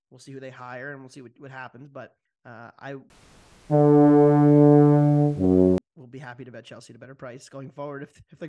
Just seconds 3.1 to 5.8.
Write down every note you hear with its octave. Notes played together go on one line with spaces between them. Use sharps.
D3
F#2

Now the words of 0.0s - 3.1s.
We'll see who they hire, and we'll see what, what happens. But uh, I